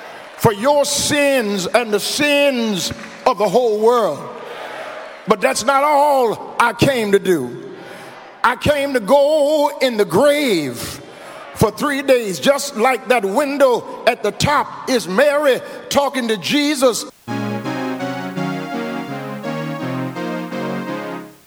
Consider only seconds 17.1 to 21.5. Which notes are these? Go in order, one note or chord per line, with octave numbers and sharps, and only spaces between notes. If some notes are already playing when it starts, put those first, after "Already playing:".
A#2 G#3 C#4 G#5
C3 F#3 C4 D#4 G#5
C3 F#3 C#4 F#5
D#3 F#3 C#4 F5
D#3 F#3 A#3 C#4
C#3 G#3 C4
D#3 A#3 C#4 C#5
C3 F3 C4 D#4
F3 A#3 D#4 C5
C#3 F#3 A#3 D#4 C5
C#3 F3 G#3 D#4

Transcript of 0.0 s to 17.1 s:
for your sins and the sins of the whole world. But that's not all I came to do. I came to go in the grave for three days, just like that window at the top is Mary talking to Jesus